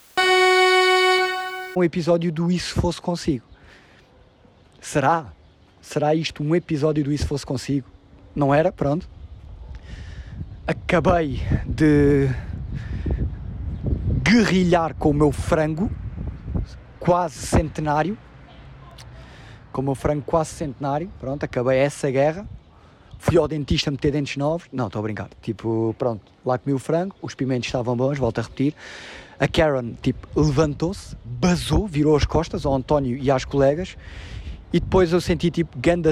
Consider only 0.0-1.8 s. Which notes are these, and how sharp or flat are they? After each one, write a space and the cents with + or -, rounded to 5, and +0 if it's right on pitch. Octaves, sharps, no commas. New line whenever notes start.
F#4 +0 F#5 +15